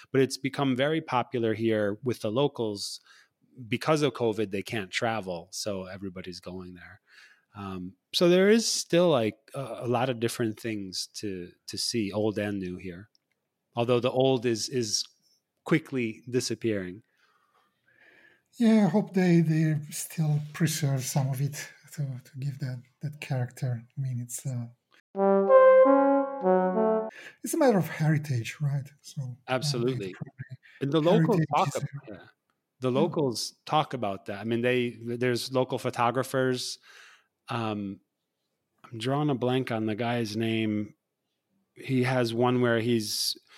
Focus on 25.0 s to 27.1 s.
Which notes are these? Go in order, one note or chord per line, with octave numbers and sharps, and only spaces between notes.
G3
C5
C#4
F#3
A3